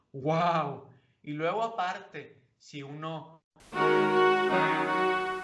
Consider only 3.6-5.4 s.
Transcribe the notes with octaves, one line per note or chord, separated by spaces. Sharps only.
D#3 G#3 C#4 F#4 A#4
F#4
D#3 F#3 C#4 D#4
F#4